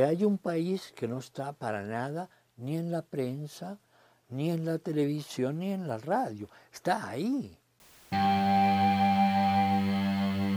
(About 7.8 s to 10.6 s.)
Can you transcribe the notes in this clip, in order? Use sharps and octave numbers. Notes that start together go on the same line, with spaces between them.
G2 G5